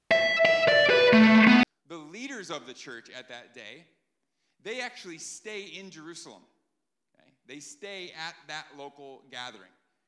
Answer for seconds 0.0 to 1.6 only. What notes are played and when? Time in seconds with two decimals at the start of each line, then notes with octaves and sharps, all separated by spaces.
0.11 E5
0.45 E5
0.68 D5
0.90 B4
1.13 A3
1.47 B3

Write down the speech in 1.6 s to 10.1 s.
the leaders of the church at that day, they actually stay in Jerusalem. Okay? They stay at that local gathering,